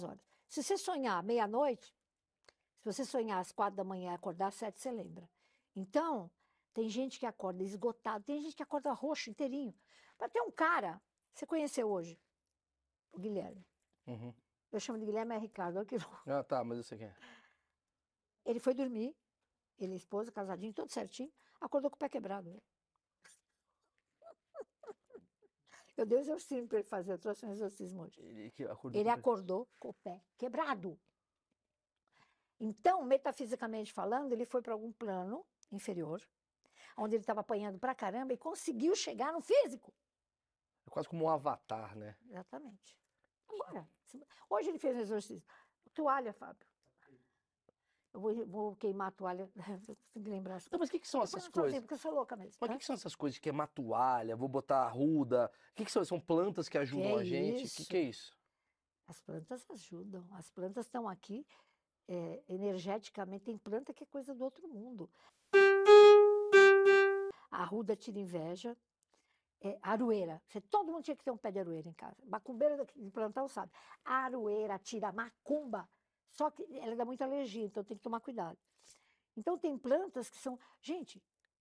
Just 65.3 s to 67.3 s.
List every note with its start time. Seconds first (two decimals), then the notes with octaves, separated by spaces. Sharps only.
65.53 G4
65.86 G#4
66.53 G4
66.86 G4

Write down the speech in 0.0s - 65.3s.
horas. Se você sonhar meia-noite, se você sonhar às quatro da manhã e acordar às sete, você lembra. Então, tem gente que acorda esgotado, tem gente que acorda roxo inteirinho. Mas tem um cara, você conheceu hoje, o Guilherme. Uhum. Eu chamo de Guilherme é Ricardo. olha que louco. Ah, tá, mas eu sei quem é. Ele foi dormir, ele e esposa, casadinho, tudo certinho, acordou com o pé quebrado. Eu dei um exorcismo para ele fazer, eu trouxe um exorcismo hoje. Ele acordou. Ele com- acordou com o pé quebrado. Então, metafisicamente falando, ele foi para algum plano inferior, onde ele estava apanhando pra caramba e conseguiu chegar no físico. É quase como um avatar, né? Exatamente. Agora, hoje ele fez um exorcismo. Toalha, Fábio. Eu vou, vou queimar a toalha. Tem que lembrar. Não, mas o que, que são essas eu assim, coisas? porque eu sou louca mesmo. Mas o tá? que, que são essas coisas? Queimar toalha, vou botar arruda. O que, que são? São plantas que ajudam Que a gente? O que é isso? As plantas ajudam. As plantas estão aqui é, energeticamente. Tem planta que é coisa do outro mundo.